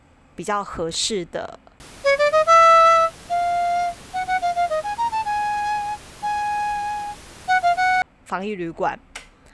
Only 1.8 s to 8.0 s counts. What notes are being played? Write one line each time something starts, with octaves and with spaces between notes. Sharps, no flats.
C#5
D5
D#5
E5
F5
F#5
F#5
F5
F5
D#5
G#5
A#5
A5
G#5
G#5
F#5
F5
F#5